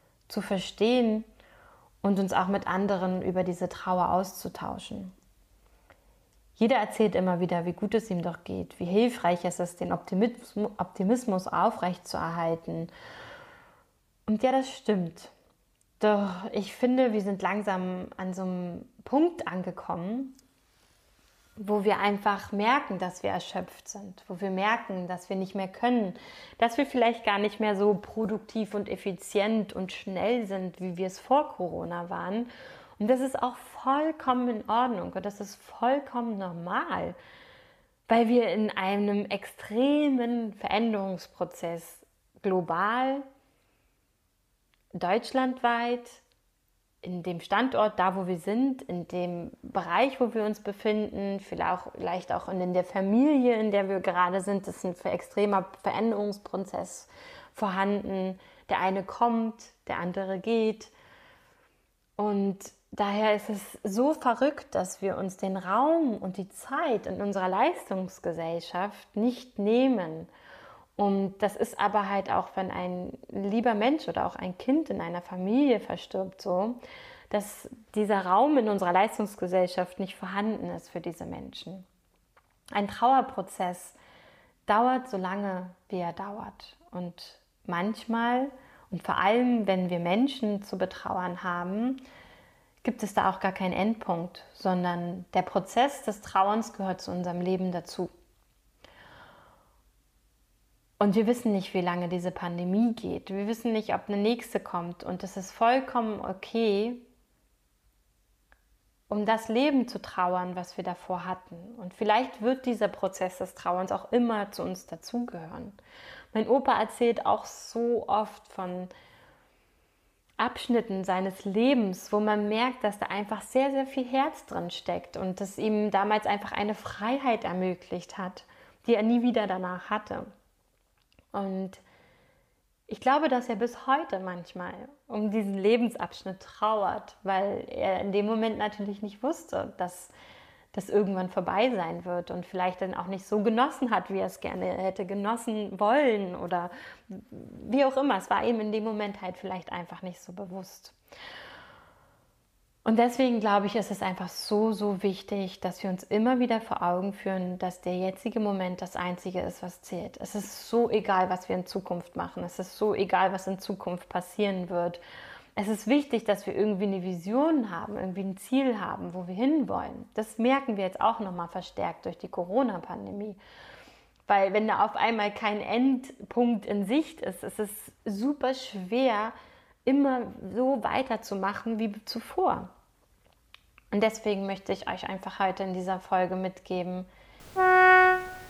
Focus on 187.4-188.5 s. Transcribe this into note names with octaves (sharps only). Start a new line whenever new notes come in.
F#4